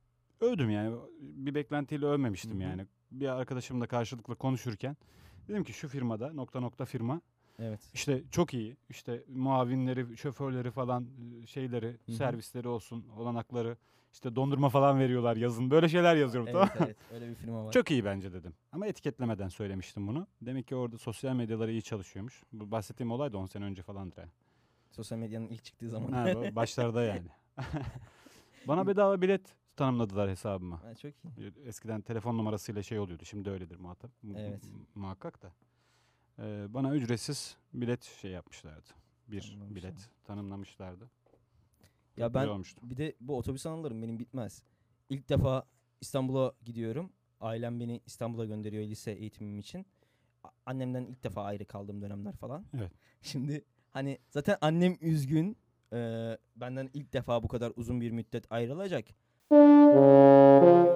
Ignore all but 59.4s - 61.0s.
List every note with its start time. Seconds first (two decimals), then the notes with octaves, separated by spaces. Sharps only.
59.51 D4
59.94 C#3
60.61 F3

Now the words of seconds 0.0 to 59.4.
Övdüm yani. Bir beklentiyle övmemiştim Hı hı. yani. Bir arkadaşımla karşılıklı konuşurken dedim ki şu firmada nokta nokta firma Evet. işte çok iyi. İşte muavinleri, şoförleri falan e, şeyleri, hı. servisleri olsun, olanakları. işte dondurma falan veriyorlar yazın. Böyle şeyler yazıyorum tamam Evet mı? evet. Öyle bir firma var. Çok iyi bence dedim. Ama etiketlemeden söylemiştim bunu. Demek ki orada sosyal medyaları iyi çalışıyormuş. Bu bahsettiğim olay da 10 sene önce falandır. ha. Sosyal medyanın ilk çıktığı zaman. Ha, başlarda yani. Bana bedava bilet tanımladılar hesabıma. Ha, çok iyi. Eskiden telefon numarasıyla şey oluyordu. Şimdi öyledir muhatap. mu- Evet. mu- muhakkak da. Ee, bana ücretsiz bilet şey yapmışlardı. Bir bilet tanımlamışlardı. Ya ben olmuştu. bir de bu otobüs anılarım benim bitmez. İlk defa İstanbul'a gidiyorum. Ailem beni İstanbul'a gönderiyor lise eğitimim için. Annemden ilk defa ayrı kaldığım dönemler falan. Evet. Şimdi hani zaten annem üzgün. Ee, benden ilk defa bu kadar uzun bir müddet ayrılacak.